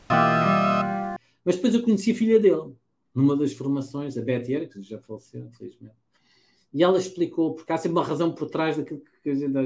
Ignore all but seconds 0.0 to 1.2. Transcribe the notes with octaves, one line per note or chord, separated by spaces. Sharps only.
B2 E3 A#3 F4 G4 D#5 E5 F#5
G3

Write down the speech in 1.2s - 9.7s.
Mas depois eu conheci a filha dele, numa das formações, a Betty Erickson, já faleceu, infelizmente. E ela explicou, porque há sempre uma razão por trás daquilo que a gente às